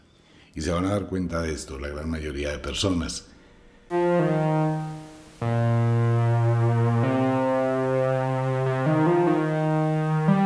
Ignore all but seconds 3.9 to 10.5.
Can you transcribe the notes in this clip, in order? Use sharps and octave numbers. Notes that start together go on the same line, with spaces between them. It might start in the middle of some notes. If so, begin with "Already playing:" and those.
Already playing: F3
D#3
A#2
C3
C3
D#3
F3
D#3
G3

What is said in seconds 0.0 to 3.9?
Y se van a dar cuenta de esto la gran mayoría de personas.